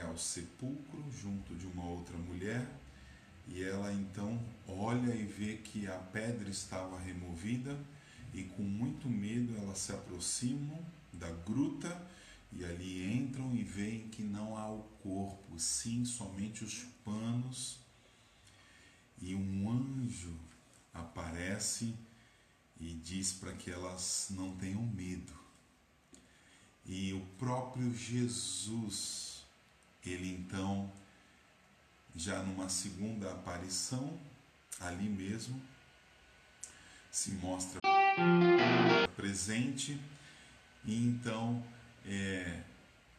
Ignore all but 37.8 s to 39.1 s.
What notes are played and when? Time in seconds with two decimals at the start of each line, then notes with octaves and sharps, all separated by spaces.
37.84 G4
38.17 F3
38.41 F4
38.58 B2 F3 A#3 E4 F#4 G4
38.86 E4 A#4